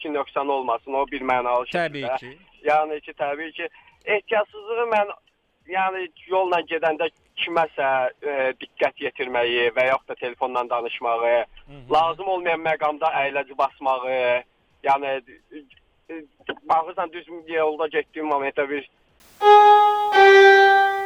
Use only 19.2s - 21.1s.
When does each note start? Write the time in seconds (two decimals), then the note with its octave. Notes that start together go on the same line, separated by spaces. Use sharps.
19.42 G#4
20.13 G4